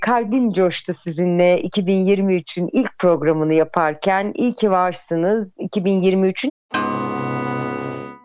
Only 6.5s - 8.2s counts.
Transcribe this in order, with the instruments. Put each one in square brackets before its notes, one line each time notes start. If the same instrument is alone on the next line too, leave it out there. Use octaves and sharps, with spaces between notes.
[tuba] C#2 [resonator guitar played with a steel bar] G#2 [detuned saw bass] C3 [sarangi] B3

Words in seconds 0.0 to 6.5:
Kalbim coştu sizinle 2023'ün ilk programını yaparken. İyi ki varsınız. 2023'ün